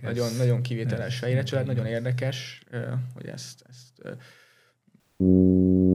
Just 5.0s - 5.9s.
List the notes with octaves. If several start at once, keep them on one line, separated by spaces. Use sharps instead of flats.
F#2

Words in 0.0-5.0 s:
Nagyon, nagyon kivételes fehérje család, nagyon érdekes, hogy ezt, ezt